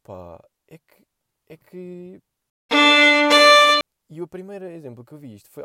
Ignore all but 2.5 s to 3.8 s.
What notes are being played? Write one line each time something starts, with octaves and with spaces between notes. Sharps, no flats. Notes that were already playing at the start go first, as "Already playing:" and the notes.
D4
D5